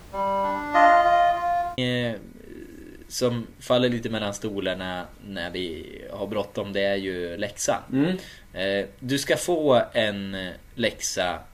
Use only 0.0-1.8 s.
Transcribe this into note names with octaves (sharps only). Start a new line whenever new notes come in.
G3
D4
F4 D#5
F4
F4